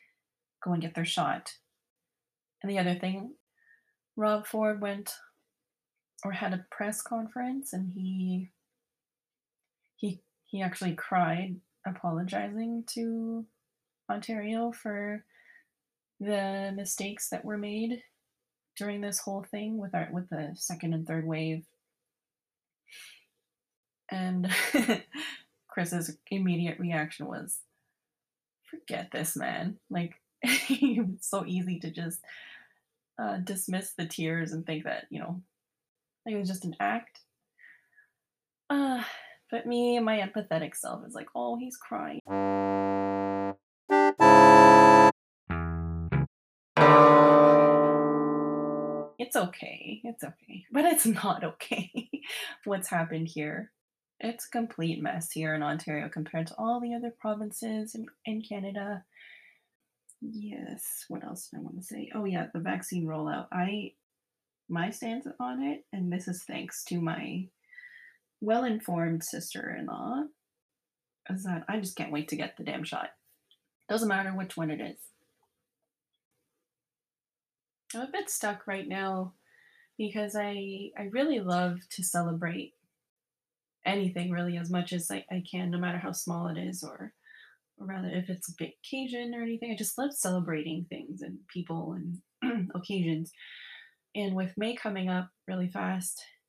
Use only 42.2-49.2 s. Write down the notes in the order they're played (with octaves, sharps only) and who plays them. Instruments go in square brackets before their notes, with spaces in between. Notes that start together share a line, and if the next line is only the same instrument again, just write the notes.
[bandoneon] G2
D4 G4
G#2 C#3 E4 A5
[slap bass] E2
C#2 C#3 E3
[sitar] D#2 D3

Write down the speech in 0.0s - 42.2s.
go and get their shot. And the other thing, Rob Ford went or had a press conference and he he he actually cried apologizing to Ontario for the mistakes that were made during this whole thing with our with the second and third wave. And Chris's immediate reaction was, forget this man. Like it's so easy to just uh, dismiss the tears and think that, you know, like it was just an act. Uh, but me, my empathetic self is like, oh, he's crying.